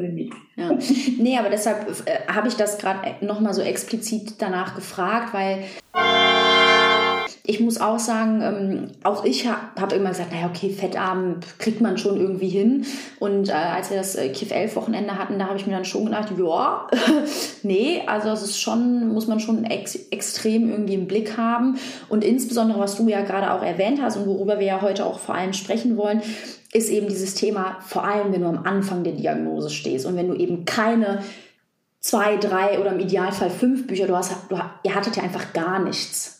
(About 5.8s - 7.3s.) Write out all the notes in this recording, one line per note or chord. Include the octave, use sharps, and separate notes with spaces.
F#2 A3 F5 G5 C6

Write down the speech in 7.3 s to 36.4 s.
ich muss auch sagen, ähm, auch ich habe hab immer gesagt, naja, okay, fettarm kriegt man schon irgendwie hin. Und äh, als wir das äh, Kiff 11 Wochenende hatten, da habe ich mir dann schon gedacht, ja, nee, also es ist schon, muss man schon ex extrem irgendwie im Blick haben. Und insbesondere, was du ja gerade auch erwähnt hast und worüber wir ja heute auch vor allem sprechen wollen, ist eben dieses Thema, vor allem wenn du am Anfang der Diagnose stehst und wenn du eben keine zwei, drei oder im Idealfall fünf Bücher, du hast, du, ihr hattet ja einfach gar nichts.